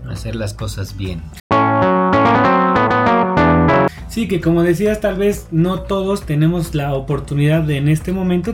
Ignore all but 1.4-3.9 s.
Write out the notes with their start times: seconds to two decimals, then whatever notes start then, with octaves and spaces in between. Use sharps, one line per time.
1.51 A2 C#4
1.82 F#3
2.13 A2 C#4
2.25 A#3
2.35 B3
2.44 F#3 C4
2.75 A2 B3
2.90 B3
3.06 F#3 A#3
3.37 E2 D4
3.68 C#3 F#3 E4